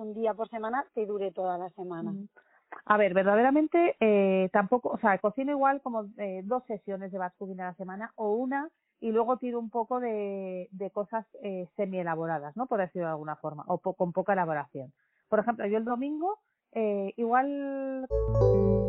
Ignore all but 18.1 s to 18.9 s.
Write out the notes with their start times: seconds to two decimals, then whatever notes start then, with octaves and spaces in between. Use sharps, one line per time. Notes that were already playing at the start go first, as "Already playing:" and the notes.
Already playing: A1 A4 C#5
18.28 A2
18.35 C#5
18.41 G4 B4
18.54 G3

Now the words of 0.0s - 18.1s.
un día por semana te dure toda la semana? A ver, verdaderamente eh, tampoco, o sea, cocino igual como eh, dos sesiones de batch cooking a la semana o una y luego tiro un poco de, de cosas eh, semi elaboradas, ¿no? Por decirlo de alguna forma, o con poca elaboración. Por ejemplo, yo el domingo eh, igual